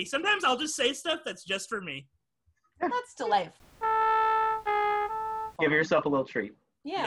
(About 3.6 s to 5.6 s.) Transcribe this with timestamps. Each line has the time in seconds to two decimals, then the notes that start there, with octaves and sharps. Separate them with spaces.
3.82 A4
4.66 G#4
5.09 A4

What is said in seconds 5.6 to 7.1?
Give yourself a little treat. Yeah.